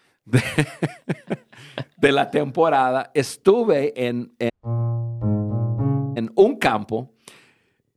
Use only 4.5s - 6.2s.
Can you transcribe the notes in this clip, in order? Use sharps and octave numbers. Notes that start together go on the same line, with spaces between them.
A#2
G#2
A#2
C#3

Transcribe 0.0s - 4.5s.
de, la temporada, estuve en,